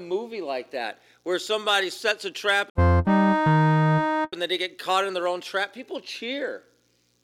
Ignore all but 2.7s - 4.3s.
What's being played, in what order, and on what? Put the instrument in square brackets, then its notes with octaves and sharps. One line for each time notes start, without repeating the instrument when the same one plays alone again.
[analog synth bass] F2 [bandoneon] F3 C5
[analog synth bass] G3 [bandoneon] D#4
[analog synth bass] D#3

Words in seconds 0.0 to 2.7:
a movie like that where somebody sets a trap